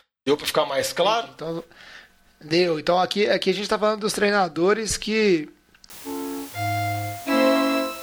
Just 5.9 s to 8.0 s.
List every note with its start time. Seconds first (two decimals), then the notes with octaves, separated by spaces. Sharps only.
6.06 C#4 F4 A4
6.54 G#2 F5
7.27 A#3 C#4 E4 C5 E5 E6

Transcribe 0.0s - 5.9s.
Deu para ficar mais claro? Então, deu. Então aqui, aqui a gente está falando dos treinadores que